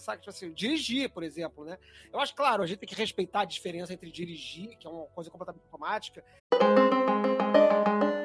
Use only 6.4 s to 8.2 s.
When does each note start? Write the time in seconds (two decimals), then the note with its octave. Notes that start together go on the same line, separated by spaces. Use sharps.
6.52 B4
6.60 G#3 C5
6.77 C4
6.92 C4
7.08 G#3
7.24 C4
7.40 G#3
7.54 D4 D#5
7.70 G#3
7.86 G#3
8.01 D4